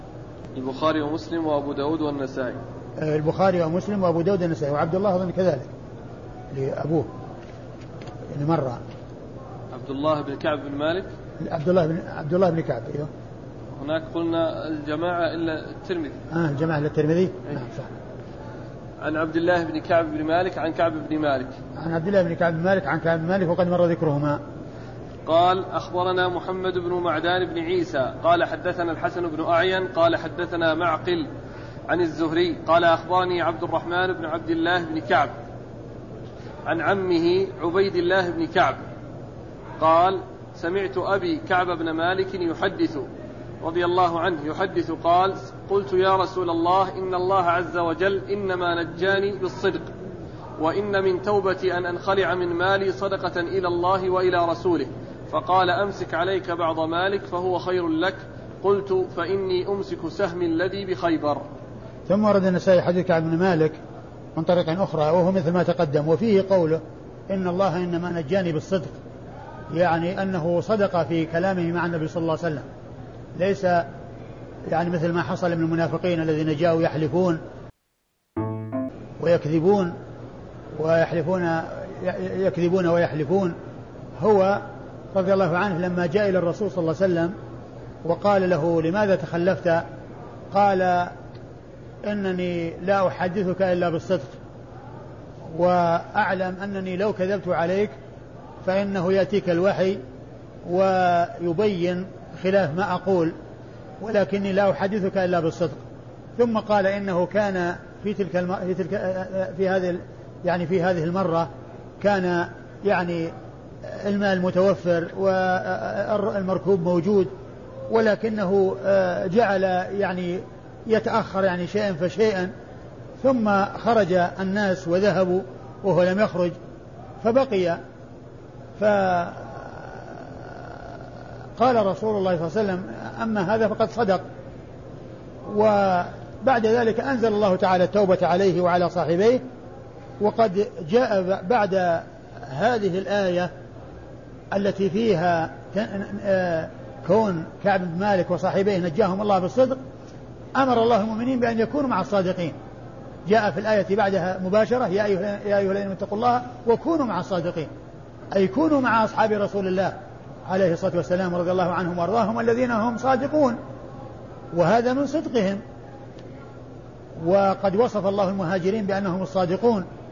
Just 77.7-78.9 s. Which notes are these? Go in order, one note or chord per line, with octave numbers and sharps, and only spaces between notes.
A2
C3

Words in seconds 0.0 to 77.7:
البخاري ومسلم وأبو داود والنسائي. آه، البخاري ومسلم وأبو داود والنسائي. وعبد الله أظن كذلك. لأبوه. يعني مرة. عبد الله بن كعب بن مالك. عبد الله بن عبد الله بن كعب أيوه. هناك قلنا الجماعة إلا الترمذي. آه الجماعة إلا الترمذي؟ أيه. نعم صح. عن عبد الله بن كعب بن مالك عن كعب بن مالك. عن عبد الله بن كعب بن مالك عن كعب بن مالك وقد مر ذكرهما. قال أخبرنا محمد بن معدان بن عيسى. قال حدثنا الحسن بن أعين. قال حدثنا معقل عن الزهري. قال أخبرني عبد الرحمن بن عبد الله بن كعب عن عمه عبيد الله بن كعب. قال سمعت أبي كعب بن مالك يحدث. رضي الله عنه يحدث قال قلت يا رسول الله إن الله عز وجل إنما نجاني بالصدق وإن من توبتي أن أنخلع من مالي صدقة إلى الله وإلى رسوله. فقال أمسك عليك بعض مالك فهو خير لك. قلت فإني أمسك سهمي الذي بخيبر. ثم ورد النسائي حديث كعب بن مالك من طريق أخرى وهو مثل ما تقدم وفيه قوله إن الله إنما نجاني بالصدق يعني أنه صدق في كلامه مع النبي صلى الله عليه وسلم. ليس يعني مثل ما حصل من المنافقين الذين جاءوا يحلفون